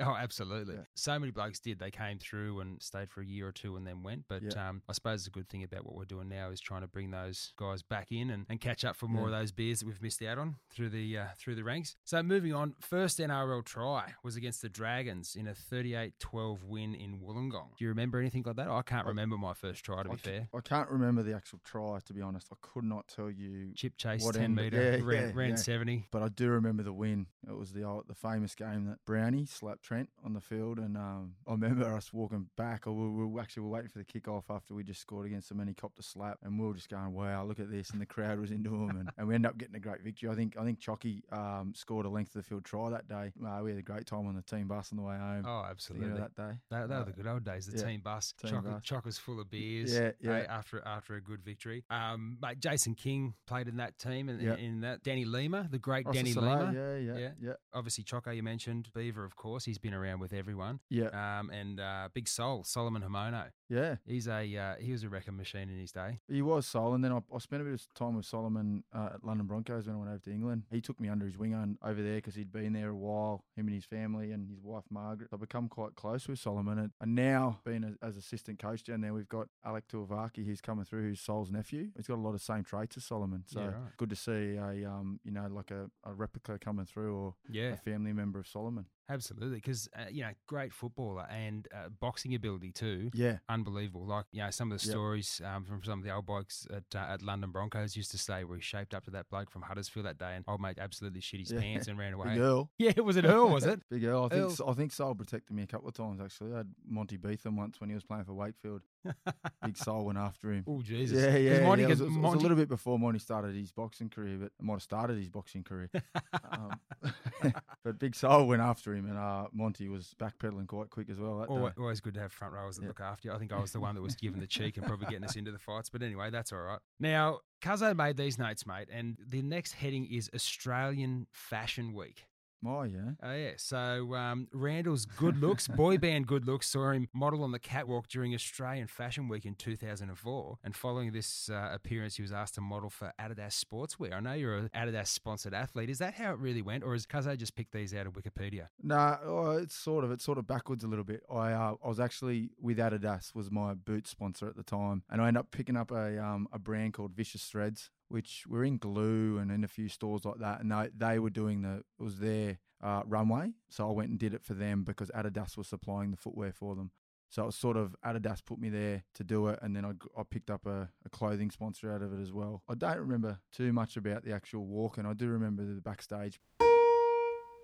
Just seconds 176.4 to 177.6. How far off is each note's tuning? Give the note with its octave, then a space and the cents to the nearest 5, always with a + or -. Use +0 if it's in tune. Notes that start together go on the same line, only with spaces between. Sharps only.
A#4 +15